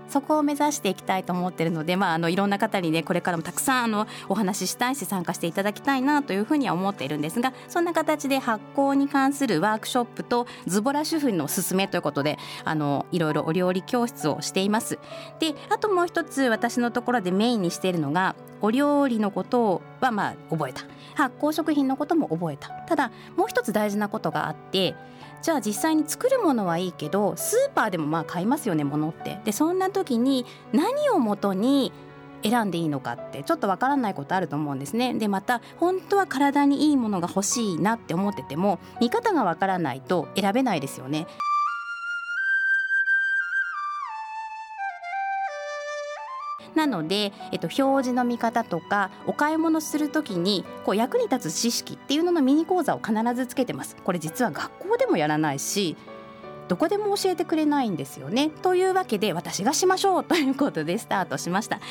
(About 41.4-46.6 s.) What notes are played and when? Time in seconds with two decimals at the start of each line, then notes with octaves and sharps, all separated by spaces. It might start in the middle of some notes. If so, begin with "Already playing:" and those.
Already playing: D6
41.67 F6
42.37 G6
43.05 G6
43.40 F6
43.52 G6
43.62 F6
43.74 D6
44.08 A5
44.78 G5
44.90 F5
45.01 F5
45.12 G5
45.47 D5
46.17 A5
46.27 C6
46.40 D6